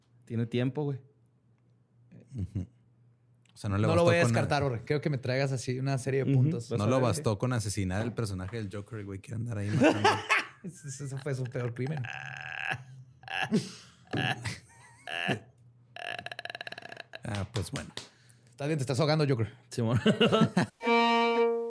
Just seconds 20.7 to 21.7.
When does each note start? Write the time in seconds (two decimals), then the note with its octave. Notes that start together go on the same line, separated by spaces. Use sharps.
20.83 A#3 A#4